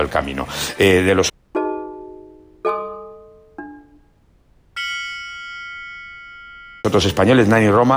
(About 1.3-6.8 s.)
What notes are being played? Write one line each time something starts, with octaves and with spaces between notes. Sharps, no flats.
D#4 F#4 G#4 B4 D#5 A5
A4 D#5 G#5 C6 D#6
D4
F6 B6 C#7 E7 F#7 G7